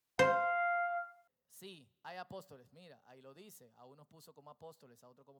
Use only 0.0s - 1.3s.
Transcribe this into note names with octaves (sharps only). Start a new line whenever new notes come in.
C5 F5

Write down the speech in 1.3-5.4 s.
sí, hay apóstoles, mira, ahí lo dice, a unos puso como apóstoles, a otros como